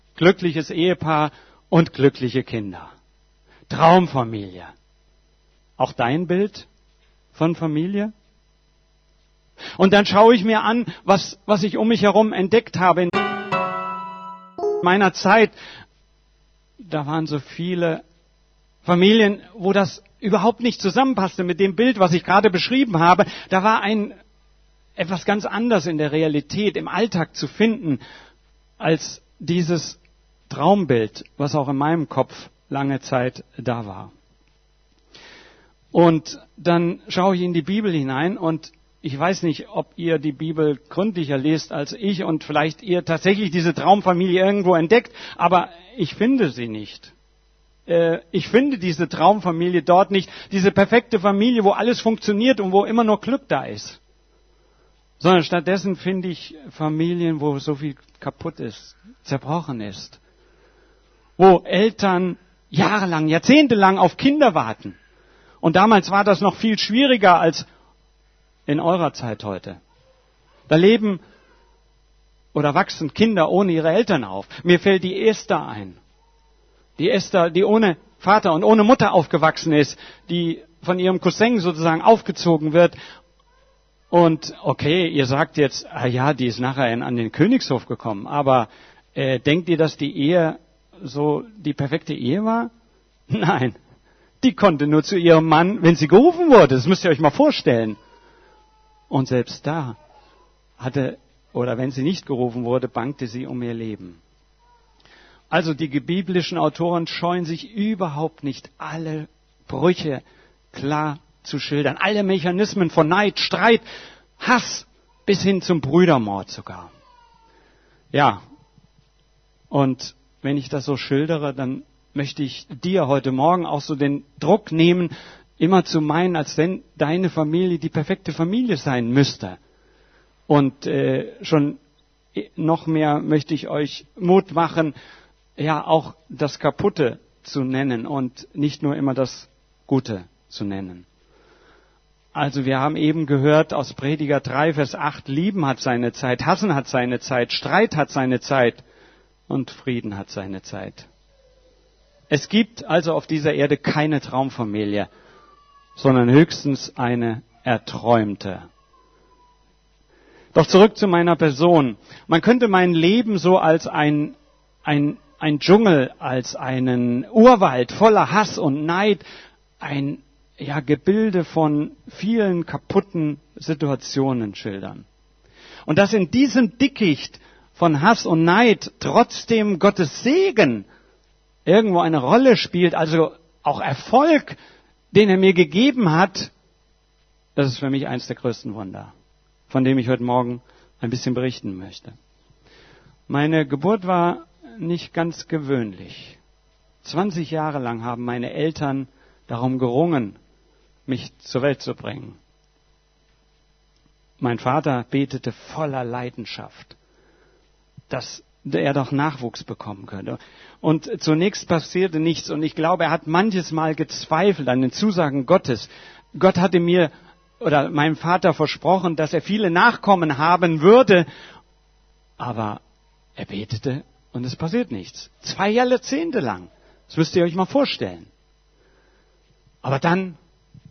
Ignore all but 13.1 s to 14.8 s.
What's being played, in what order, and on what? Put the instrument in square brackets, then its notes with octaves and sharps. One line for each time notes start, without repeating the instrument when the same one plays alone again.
[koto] G#3 G4 F#5
[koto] F#3 E5 [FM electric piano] B5 E6
[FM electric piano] F4 G#4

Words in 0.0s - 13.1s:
glückliches Ehepaar und glückliche Kinder. Traumfamilie. Auch dein Bild? Von Familie? Und dann schaue ich mir an, was, was ich um mich herum entdeckt habe in